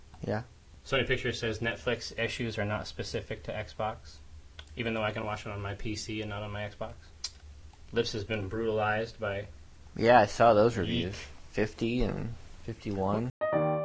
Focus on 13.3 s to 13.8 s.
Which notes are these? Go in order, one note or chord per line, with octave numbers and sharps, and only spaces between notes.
D#5
D#2 D#3 D5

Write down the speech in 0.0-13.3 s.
Yeah. Sony Pictures says Netflix issues are not specific to Xbox, even though I can watch it on my PC and not on my Xbox. Lips has been brutalized by. Yeah, I saw those reviews. 50 and 51.